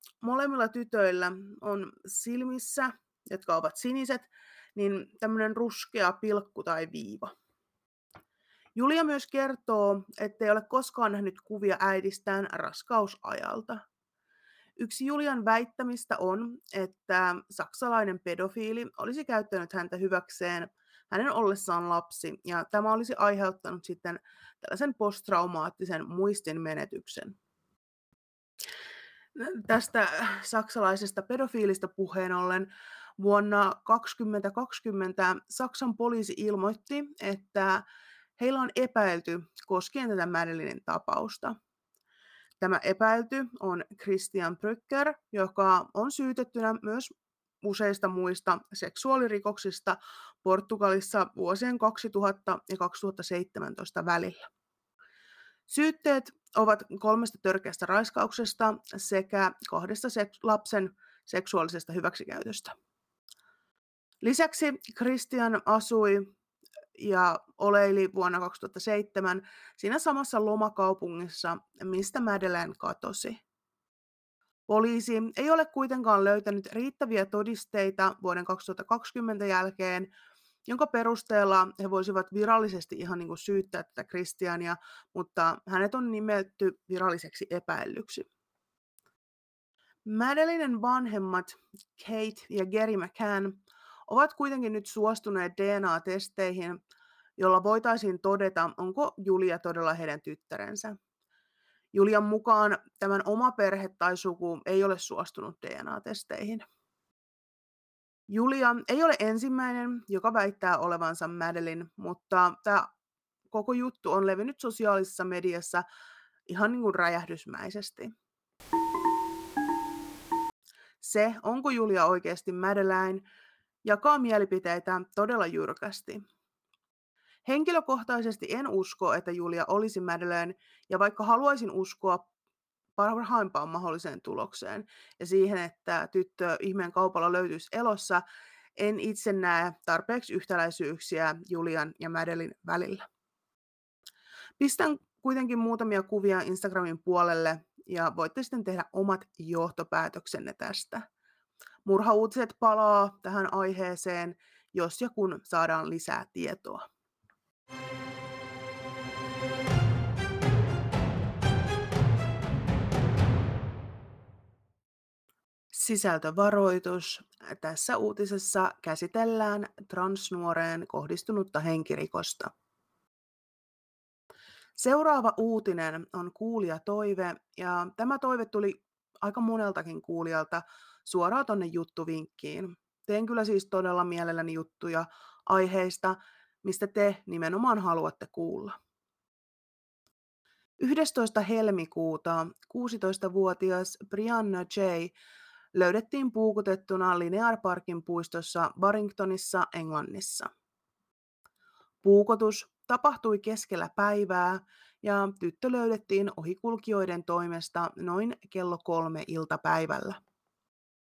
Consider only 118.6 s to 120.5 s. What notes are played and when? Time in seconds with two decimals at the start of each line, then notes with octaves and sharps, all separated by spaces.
118.73 E4
118.95 F#4
119.05 E4
119.57 D4
119.69 E4
120.32 E4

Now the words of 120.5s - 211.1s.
Se, onko Julia oikeasti Madeline, jakaa mielipiteitä todella jyrkästi. Henkilökohtaisesti en usko, että Julia olisi Madeleine, ja vaikka haluaisin uskoa parhaimpaan mahdolliseen tulokseen ja siihen, että tyttö ihmeen kaupalla löytyisi elossa, en itse näe tarpeeksi yhtäläisyyksiä Julian ja Madelin välillä. Pistän kuitenkin muutamia kuvia Instagramin puolelle ja voitte sitten tehdä omat johtopäätöksenne tästä. Murhauutiset palaa tähän aiheeseen, jos ja kun saadaan lisää tietoa. Sisältövaroitus. Tässä uutisessa käsitellään transnuoreen kohdistunutta henkirikosta. Seuraava uutinen on kuulija toive, ja tämä toive tuli aika moneltakin kuulijalta suoraan tonne juttuvinkkiin. Teen kyllä siis todella mielelläni juttuja aiheista, mistä te nimenomaan haluatte kuulla. 11. helmikuuta 16-vuotias Brianna J löydettiin puukutettuna Linear Parkin puistossa Barringtonissa, Englannissa. Puukotus tapahtui keskellä päivää ja tyttö löydettiin ohikulkijoiden toimesta noin kello kolme iltapäivällä.